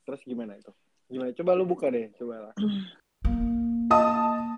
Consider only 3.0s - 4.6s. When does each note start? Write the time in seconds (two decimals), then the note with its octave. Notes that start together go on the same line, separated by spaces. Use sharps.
3.25 A#3
3.90 D#5 A5 D#6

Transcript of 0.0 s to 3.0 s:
Terus gimana itu? Gimana? Coba lu buka deh coba lah.